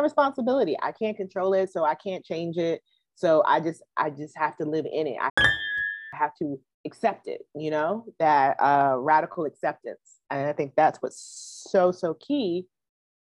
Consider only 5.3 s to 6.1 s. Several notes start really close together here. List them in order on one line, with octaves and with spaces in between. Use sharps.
G#6 G7 A6